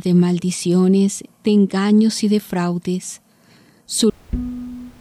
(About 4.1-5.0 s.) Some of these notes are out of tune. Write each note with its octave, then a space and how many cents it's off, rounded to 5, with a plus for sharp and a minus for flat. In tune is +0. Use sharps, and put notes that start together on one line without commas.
B3 +0